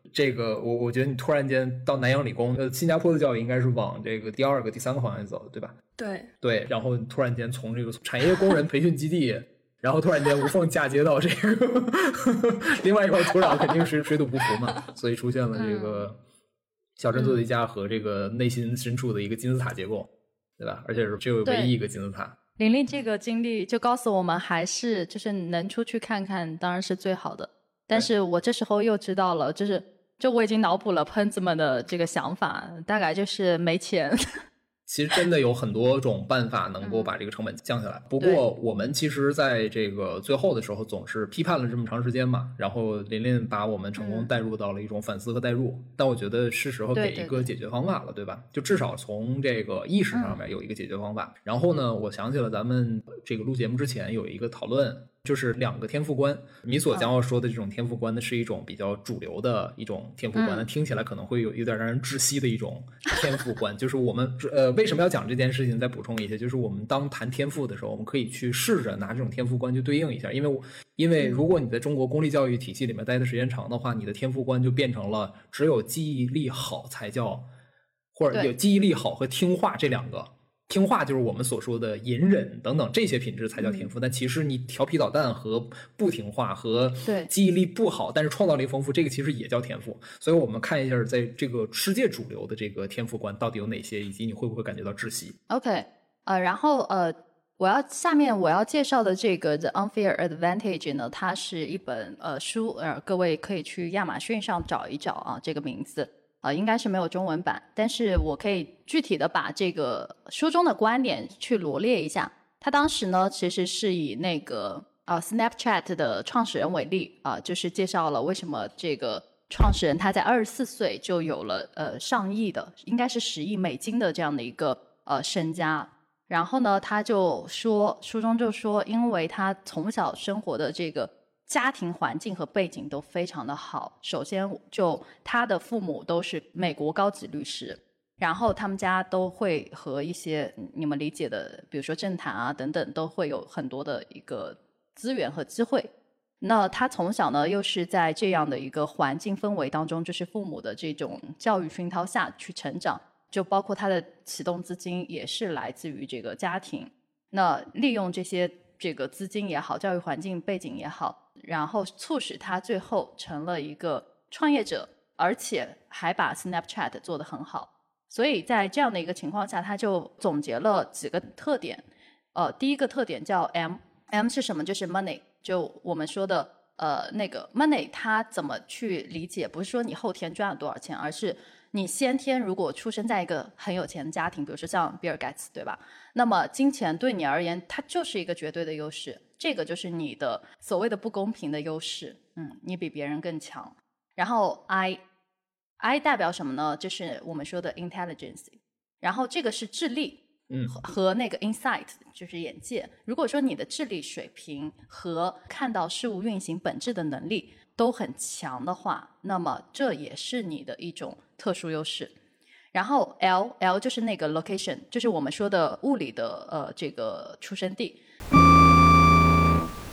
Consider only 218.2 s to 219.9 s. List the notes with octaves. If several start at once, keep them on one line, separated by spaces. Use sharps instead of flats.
E2 E3 C#4 D6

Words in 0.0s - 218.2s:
这个我我觉得你突然间到南洋理工，呃，新加坡的教育应该是往这个第二个、第三个方向走，对吧？对，对，然后突然间从这个产业工人培训基地，然后突然间无缝嫁接到这个另外一块土壤，肯定是水土不服嘛，所以出现了这个小镇做题家和这个内心深处的一个金字塔结构，对吧？而且是只有唯一一个金字塔。玲玲这个经历就告诉我们，还是就是能出去看看，当然是最好的。但是我这时候又知道了，就是就我已经脑补了喷子们的这个想法，大概就是没钱。其实真的有很多种办法能够把这个成本降下来。不过我们其实在这个最后的时候，总是批判了这么长时间嘛。然后琳琳把我们成功带入到了一种反思和代入。但我觉得是时候给一个解决方法了，对吧？就至少从这个意识上面有一个解决方法。然后呢，我想起了咱们这个录节目之前有一个讨论。就是两个天赋观，你所将要说的这种天赋观呢，是一种比较主流的一种天赋观，那听起来可能会有有点让人窒息的一种天赋观。就是我们呃为什么要讲这件事情？再补充一下，就是我们当谈天赋的时候，我们可以去试着拿这种天赋观去对应一下，因为我因为如果你在中国公立教育体系里面待的时间长的话，你的天赋观就变成了只有记忆力好才叫，或者有记忆力好和听话这两个。听话就是我们所说的隐忍等等这些品质才叫天赋，但其实你调皮捣蛋和不听话和记忆力不好，但是创造力丰富，这个其实也叫天赋。所以我们看一下，在这个世界主流的这个天赋观到底有哪些，以及你会不会感觉到窒息？OK，呃，然后呃，我要下面我要介绍的这个 The Unfair Advantage 呢，它是一本呃书，呃，各位可以去亚马逊上找一找啊，这个名字。啊，应该是没有中文版，但是我可以具体的把这个书中的观点去罗列一下。他当时呢，其实是以那个啊，Snapchat 的创始人为例啊，就是介绍了为什么这个创始人他在二十四岁就有了呃上亿的，应该是十亿美金的这样的一个呃身家。然后呢，他就说书中就说，因为他从小生活的这个。家庭环境和背景都非常的好。首先，就他的父母都是美国高级律师，然后他们家都会和一些你们理解的，比如说政坛啊等等，都会有很多的一个资源和机会。那他从小呢，又是在这样的一个环境氛围当中，就是父母的这种教育熏陶下去成长，就包括他的启动资金也是来自于这个家庭。那利用这些。这个资金也好，教育环境背景也好，然后促使他最后成了一个创业者，而且还把 Snapchat 做得很好。所以在这样的一个情况下，他就总结了几个特点。呃，第一个特点叫 M，M 是什么？就是 money，就我们说的。呃，那个 money 它怎么去理解？不是说你后天赚了多少钱，而是你先天如果出生在一个很有钱的家庭，比如说像比尔盖茨，对吧？那么金钱对你而言，它就是一个绝对的优势，这个就是你的所谓的不公平的优势。嗯，你比别人更强。然后 I，I 代表什么呢？就是我们说的 intelligence，然后这个是智力。嗯，和那个 insight 就是眼界。如果说你的智力水平和看到事物运行本质的能力都很强的话，那么这也是你的一种特殊优势。然后 L L 就是那个 location，就是我们说的物理的呃这个出生地